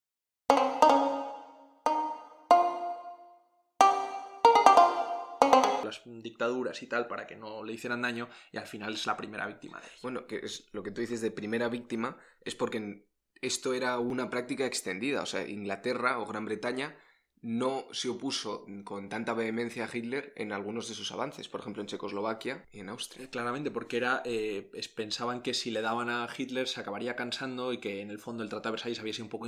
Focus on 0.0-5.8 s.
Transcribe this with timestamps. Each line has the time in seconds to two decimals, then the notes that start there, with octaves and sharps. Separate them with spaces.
0.50 C#4
0.57 C4
0.82 D#4
0.89 C#4
1.86 D#4
2.51 F4
3.81 G4
4.45 A#4
4.55 G#4
4.66 G4
4.77 F4
5.42 C#4
5.53 C4
5.64 G#3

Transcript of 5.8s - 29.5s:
las dictaduras y tal para que no le hicieran daño, y al final es la primera víctima de ello. Bueno, que es lo que tú dices de primera víctima es porque esto era una práctica extendida, o sea, Inglaterra o Gran Bretaña no se opuso con tanta vehemencia a Hitler en algunos de sus avances, por ejemplo en Checoslovaquia y en Austria. Claramente, porque era eh, pensaban que si le daban a Hitler se acabaría cansando y que en el fondo el Tratado de Versalles había sido un poco